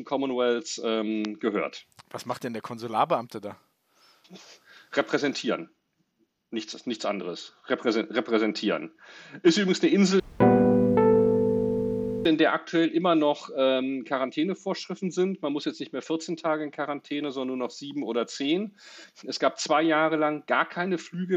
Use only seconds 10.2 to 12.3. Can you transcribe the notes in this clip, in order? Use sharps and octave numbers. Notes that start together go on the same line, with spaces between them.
A#2 G3 B3 B4
A4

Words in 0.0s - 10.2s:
Commonwealth ähm, gehört. Was macht denn der Konsularbeamte da? Repräsentieren nichts, nichts anderes repräsentieren. Ist übrigens eine Insel,